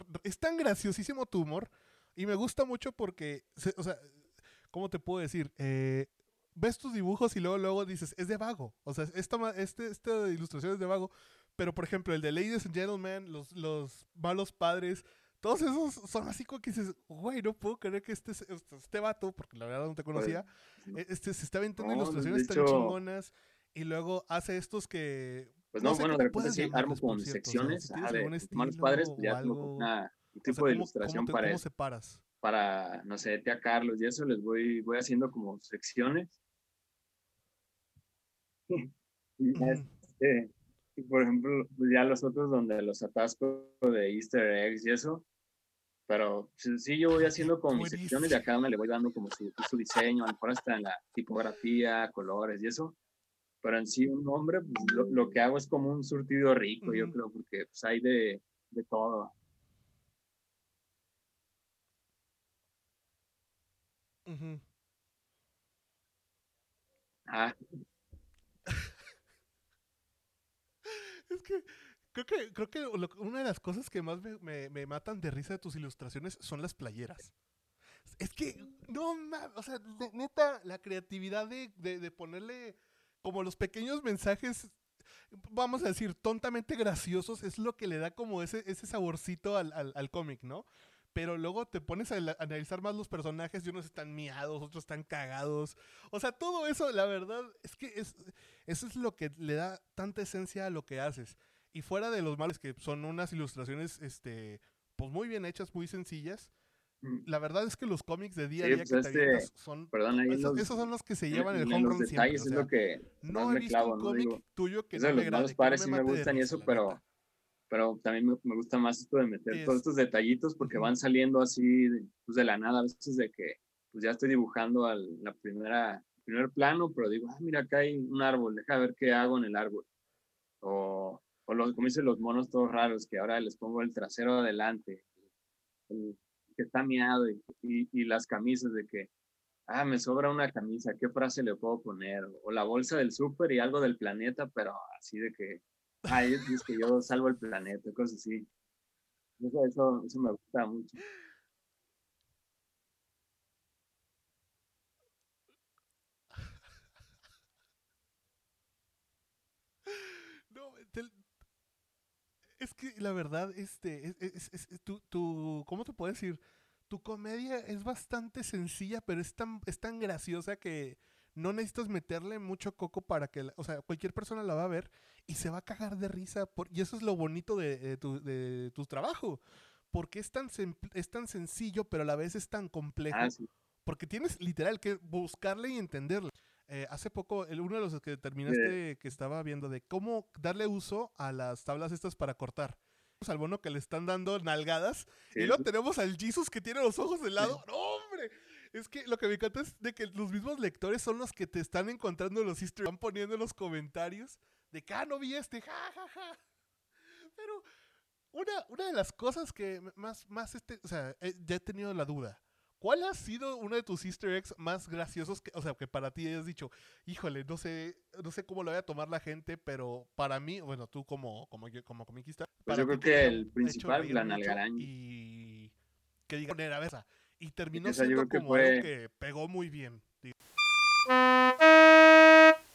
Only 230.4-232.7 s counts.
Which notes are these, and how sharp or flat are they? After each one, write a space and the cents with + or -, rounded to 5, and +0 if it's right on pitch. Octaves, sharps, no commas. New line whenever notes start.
D6 +25
C4 -45
D#4 +35